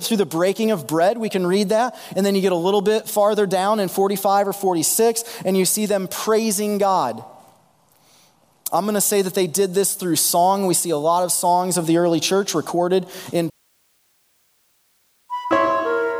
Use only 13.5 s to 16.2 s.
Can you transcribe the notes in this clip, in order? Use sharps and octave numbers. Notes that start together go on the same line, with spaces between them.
B5
E4 C#5 C6
A#4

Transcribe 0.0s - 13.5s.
through the breaking of bread. We can read that. And then you get a little bit farther down in 45 or 46, and you see them praising God. I'm going to say that they did this through song. We see a lot of songs of the early church recorded in